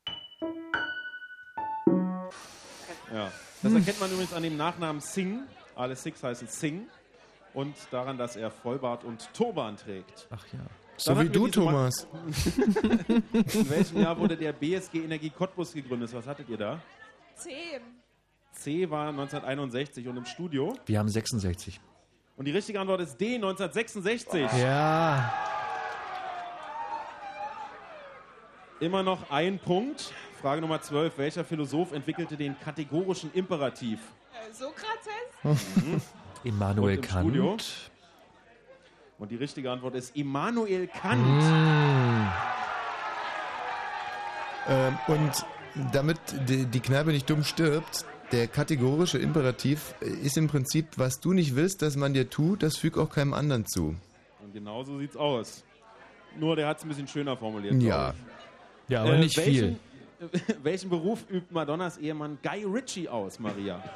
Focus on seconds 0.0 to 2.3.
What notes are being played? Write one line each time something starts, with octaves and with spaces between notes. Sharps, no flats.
F#7
E4
F#6
A5
F#3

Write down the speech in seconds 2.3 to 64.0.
Ja. Das erkennt man übrigens an dem Nachnamen Singh. Alle Sikhs heißen Singh. Und daran, dass er Vollbart und Turban trägt. Ach ja. So wie du, Thomas. In welchem Jahr wurde der BSG Energie Cottbus gegründet? Was hattet ihr da? C. C war 1961 und im Studio. Wir haben 66. Und die richtige Antwort ist D, 1966. Ja. Immer noch ein Punkt. Frage Nummer 12. Welcher Philosoph entwickelte den kategorischen Imperativ? Äh, Sokrates? Mhm. Immanuel Kant. Studio? Und die richtige Antwort ist Immanuel Kant. Mm. Ähm, und damit die, die Kneipe nicht dumm stirbt, der kategorische Imperativ ist im Prinzip, was du nicht willst, dass man dir tut, das füg auch keinem anderen zu. Und genau so sieht's aus. Nur der hat es ein bisschen schöner formuliert. Ja. Ja, aber nicht welchen, Welchen Beruf übt Madonnas Ehemann Guy Ritchie aus, Maria?